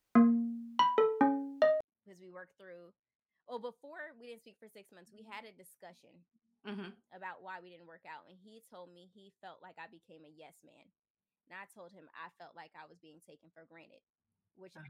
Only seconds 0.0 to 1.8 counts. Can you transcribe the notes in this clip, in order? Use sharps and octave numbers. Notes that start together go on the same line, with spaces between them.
A#3
B5
A4
C#4
D#5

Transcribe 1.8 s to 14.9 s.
because we worked through. Oh, before we didn't speak for six months, we had a discussion hmm about why we didn't work out. And he told me he felt like I became a yes man. And I told him I felt like I was being taken for granted, which, Uh.